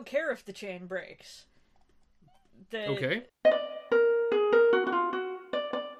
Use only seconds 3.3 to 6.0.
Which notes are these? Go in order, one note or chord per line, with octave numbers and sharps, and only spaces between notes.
D#5
D5
A#4
G#4
A#4
F#4
F#4
F4
F#4
D5
D5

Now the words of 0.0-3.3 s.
care if the chain breaks. The, Okay.